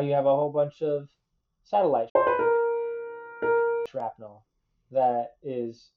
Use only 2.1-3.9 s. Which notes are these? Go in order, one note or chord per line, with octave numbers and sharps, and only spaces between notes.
C5
B4
A#4
A#4